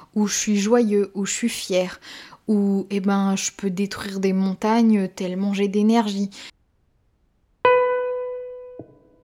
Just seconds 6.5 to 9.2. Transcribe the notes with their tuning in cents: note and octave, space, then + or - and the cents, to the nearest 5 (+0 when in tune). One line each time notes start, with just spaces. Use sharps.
B4 +15